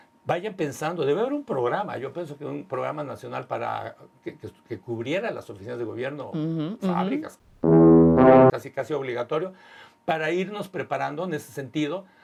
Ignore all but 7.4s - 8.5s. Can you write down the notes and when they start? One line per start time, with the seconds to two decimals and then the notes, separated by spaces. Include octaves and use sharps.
7.63 E2
8.17 C3